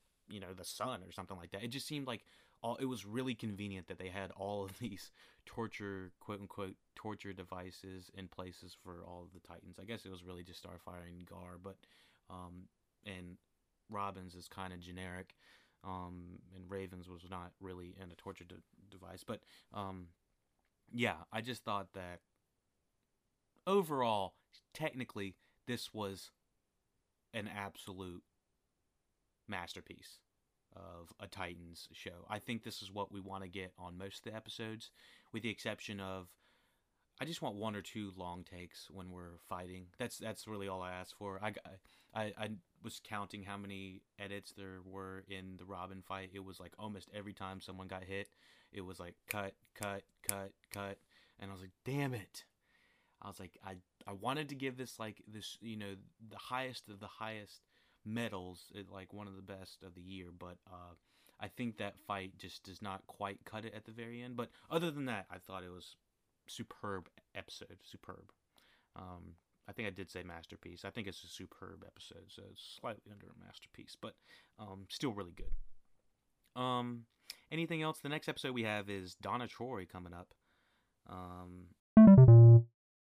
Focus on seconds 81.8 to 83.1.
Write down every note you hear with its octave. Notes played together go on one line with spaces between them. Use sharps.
A3
G3
C3
A#2